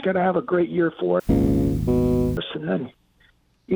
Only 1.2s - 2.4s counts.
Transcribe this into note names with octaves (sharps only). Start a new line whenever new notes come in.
D#1 G#1 C#2 A#3
B2